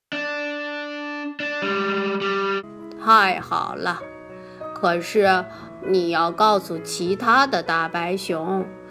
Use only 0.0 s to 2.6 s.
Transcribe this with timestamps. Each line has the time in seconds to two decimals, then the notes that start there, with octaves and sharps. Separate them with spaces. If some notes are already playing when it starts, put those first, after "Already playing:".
0.13 D4
1.40 D4
1.62 G3 G#3
2.21 G3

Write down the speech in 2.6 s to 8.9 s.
：“太好了，可是你要告诉其他的大白熊，